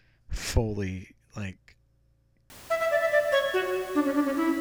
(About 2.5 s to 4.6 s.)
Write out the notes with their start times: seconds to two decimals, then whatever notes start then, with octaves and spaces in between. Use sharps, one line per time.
2.70 E5
2.80 E5
2.91 D5
3.01 E5
3.12 D5
3.32 C#5
3.54 F#4
3.95 D4
4.05 C#4
4.15 D4
4.26 C#4
4.37 E4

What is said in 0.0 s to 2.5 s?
fully like